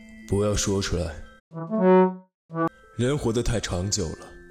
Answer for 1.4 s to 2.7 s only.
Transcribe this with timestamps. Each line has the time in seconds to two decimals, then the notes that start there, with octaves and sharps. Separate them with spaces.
1.54 E3
1.70 A3
1.78 F#3
2.52 E3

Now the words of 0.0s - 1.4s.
不要说出来，